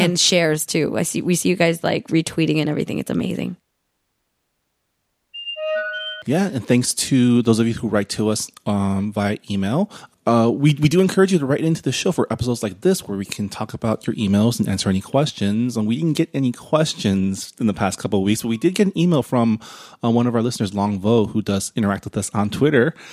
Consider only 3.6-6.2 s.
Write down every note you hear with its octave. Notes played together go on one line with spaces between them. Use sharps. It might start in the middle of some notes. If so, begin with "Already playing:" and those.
F7
D#5
F#6
G7